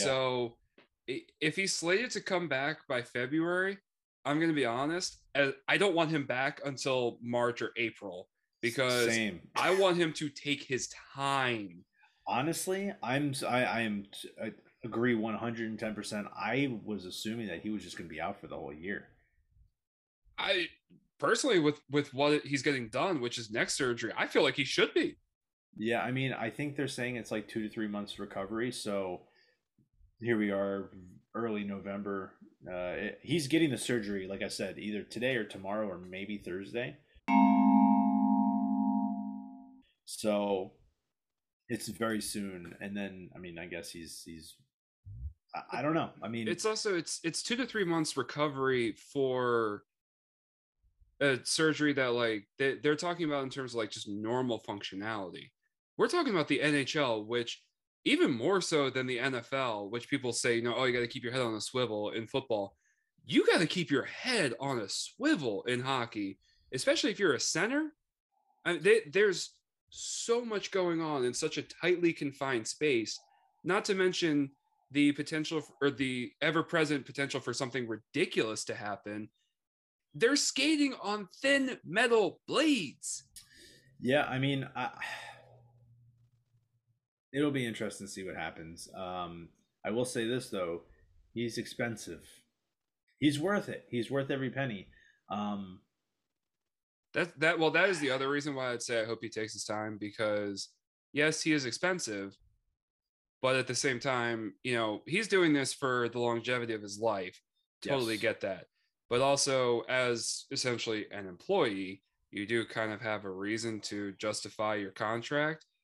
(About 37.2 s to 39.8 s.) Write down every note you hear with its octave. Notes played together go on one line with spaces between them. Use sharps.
G#3 A3 C4 F5 G#5 A#5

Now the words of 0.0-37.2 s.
So if he's slated to come back by February, I'm going to be honest, I don't want him back until March or April because Same. I want him to take his time. Honestly, I'm I, I am I agree 110%. I was assuming that he was just going to be out for the whole year. I personally with with what he's getting done, which is neck surgery, I feel like he should be. Yeah, I mean, I think they're saying it's like two to three months recovery. So here we are, early November. Uh, it, he's getting the surgery, like I said, either today or tomorrow or maybe Thursday.